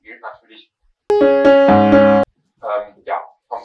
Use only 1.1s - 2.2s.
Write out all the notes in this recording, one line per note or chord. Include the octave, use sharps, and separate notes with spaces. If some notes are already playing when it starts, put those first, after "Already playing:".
Already playing: G#4
C#4
C#4
G#2
C#4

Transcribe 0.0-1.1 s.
gilt natürlich,